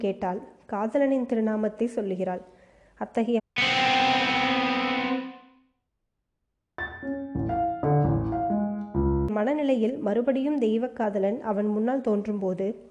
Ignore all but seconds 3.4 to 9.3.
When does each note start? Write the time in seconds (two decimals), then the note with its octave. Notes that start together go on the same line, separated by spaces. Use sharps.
3.58 B3 C4
6.78 A6
7.02 C#4
7.35 A1
7.49 F5
7.83 D3
8.04 A1
8.32 F5
8.50 G#3
8.94 C#2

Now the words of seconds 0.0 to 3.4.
கேட்டால் காதலனின் திருநாமத்தை சொல்லுகிறாள். அத்தகைய